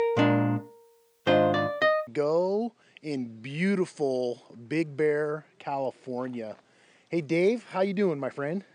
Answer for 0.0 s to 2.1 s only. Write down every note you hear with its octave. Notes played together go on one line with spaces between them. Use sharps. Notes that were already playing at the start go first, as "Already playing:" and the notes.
Already playing: A#4
A#2 G#3 D4
G#2 D#3 G#3 D4 F4 C5
D5
D#5